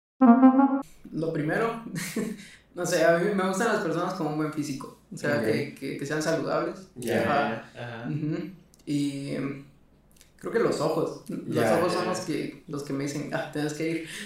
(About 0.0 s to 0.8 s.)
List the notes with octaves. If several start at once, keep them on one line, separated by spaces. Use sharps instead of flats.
C4
A#3
C4
C#4